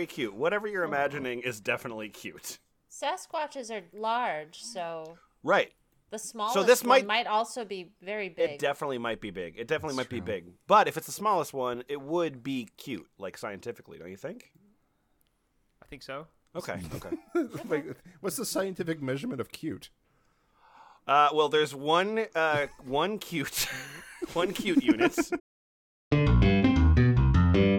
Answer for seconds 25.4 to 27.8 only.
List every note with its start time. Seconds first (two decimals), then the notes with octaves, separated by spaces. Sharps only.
26.12 D3
26.27 A#1
26.42 G2
26.64 C4
26.76 D#2
26.97 B2
27.17 C2
27.34 F2
27.54 G2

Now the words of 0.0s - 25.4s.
cute. Whatever you're imagining is definitely cute. Sasquatches are large, so Right. The smallest this one might- might also be very big. It definitely might be big. It definitely might be big. But if it's the smallest one, it would be cute, like scientifically, don't you think? I think so. Okay. Okay. Wait, what's the scientific measurement of cute? Uh, well, there's one uh, one cute one cute unit.